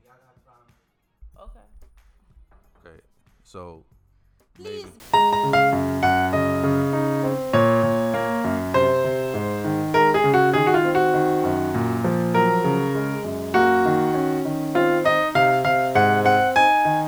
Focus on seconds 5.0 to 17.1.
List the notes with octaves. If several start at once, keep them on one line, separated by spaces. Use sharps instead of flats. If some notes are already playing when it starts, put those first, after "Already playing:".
G#3 A#5
A#5
C#3
F5
F#2
F#2 F#5
C#3 D#5
C#3
D#4
C4
A#2 C#5
A#2
A#3
F#2
C3 C5
C3
G#2
D#3
G#3 A#4
G#4
C#3
F#4
D#3 G#4
F#4
F4
C4
F#4
D#3
F#2
A#2
F3
F#3 A#4
C#3
G#3
F#2
A#3 F#4
D#3
C#4
D#3
C4 F4
D#4 D#5
C3 F5
C3 F5
G#2 F#5
C4 F#5
D#4 G#5
D#3